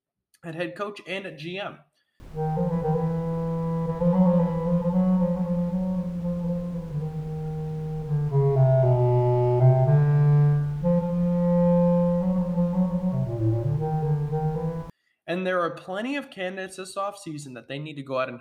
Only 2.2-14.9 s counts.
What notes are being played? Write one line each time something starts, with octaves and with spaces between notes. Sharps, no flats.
D#3
F3
E3
D#3
E3
E3
F3
F#3
F3
E3
F3
F3
F#3
F3
F#3
F3
F#3
F3
F3
E3
F3
E3
D3
D#3
D3
C#3
C3
B2
C3
D3
F3
F3
F#3
F#3
F3
F3
F#3
F3
F#3
C3
A#2
A2
A#2
D3
D#3
D3
D#3
E3